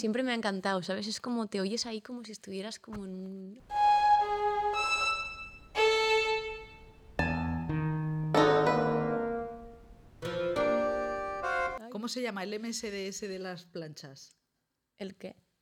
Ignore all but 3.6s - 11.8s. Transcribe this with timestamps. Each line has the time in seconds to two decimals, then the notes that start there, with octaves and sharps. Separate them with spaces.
3.73 G#5
4.22 G#4
4.76 E6
5.76 A4
7.19 E2 G#5 A5
7.69 D#3
8.34 G#1 D3 D#4 F#4 A4
8.66 A#3 B4
10.22 E3 F3
10.56 A#3 D4 G4 D5
11.42 F#4 C5 F5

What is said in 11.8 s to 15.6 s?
Ay. ¿Cómo se llama? El MSDS de las planchas. ¿El qué?